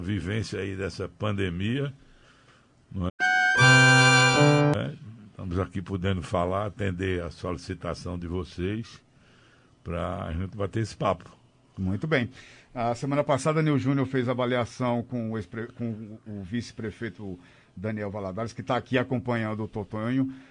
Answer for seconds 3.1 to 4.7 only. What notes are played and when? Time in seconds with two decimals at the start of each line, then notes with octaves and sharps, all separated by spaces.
3.20 F#5 G6
3.58 C3 B4 G5 D6 F6
4.34 D3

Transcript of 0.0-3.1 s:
vivência aí dessa pandemia, não